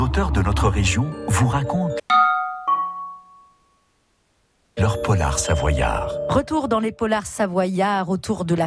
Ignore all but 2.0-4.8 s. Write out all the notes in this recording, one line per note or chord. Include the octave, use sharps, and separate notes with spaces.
F#5 D#6 F6
C#6